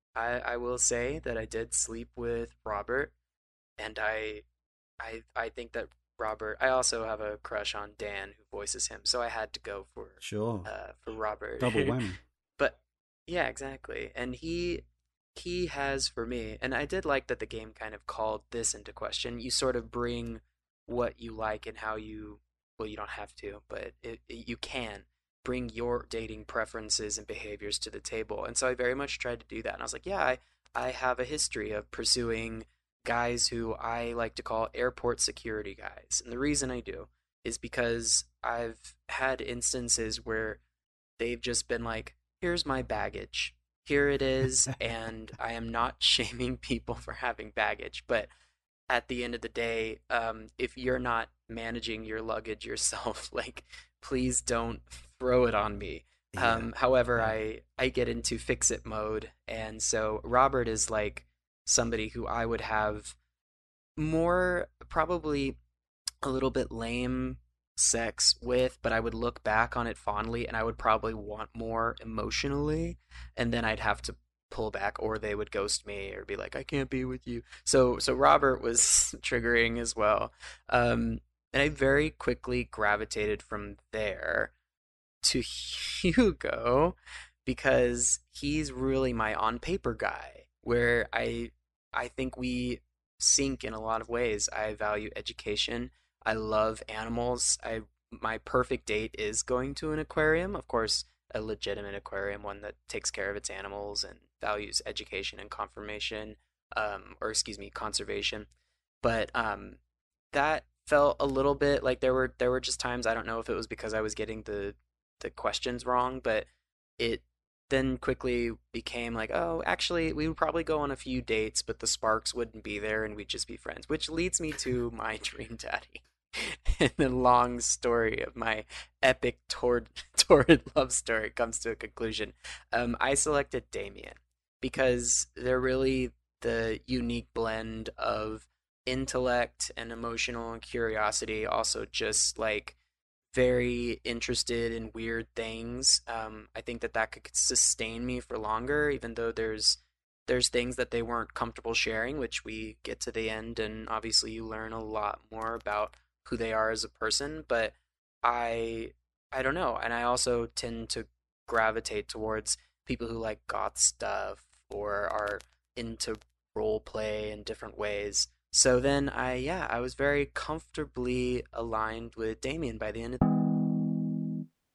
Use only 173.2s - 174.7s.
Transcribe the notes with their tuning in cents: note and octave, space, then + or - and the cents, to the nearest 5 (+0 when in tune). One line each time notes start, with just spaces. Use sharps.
E3 -40 G#3 -25 B3 +35